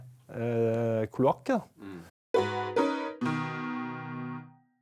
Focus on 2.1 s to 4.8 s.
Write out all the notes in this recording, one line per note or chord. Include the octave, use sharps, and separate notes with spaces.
G#2 F#4 B4
C#4 D#4 A#4 B4
B2 D#3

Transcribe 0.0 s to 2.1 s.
eh, kloakk. Mm.